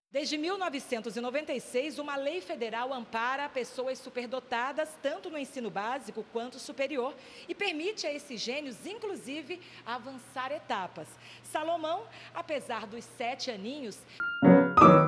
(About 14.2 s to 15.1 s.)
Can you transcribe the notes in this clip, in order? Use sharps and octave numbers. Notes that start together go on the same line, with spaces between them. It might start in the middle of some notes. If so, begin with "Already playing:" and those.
Already playing: F6
C#3 F#3 B3
D#6
D#3 F#3 B3 D6 E6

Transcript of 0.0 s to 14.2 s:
Desde 1996, uma lei federal ampara pessoas superdotadas, tanto no ensino básico quanto superior, e permite a esses gênios, inclusive, avançar etapas. Salomão, apesar dos sete aninhos,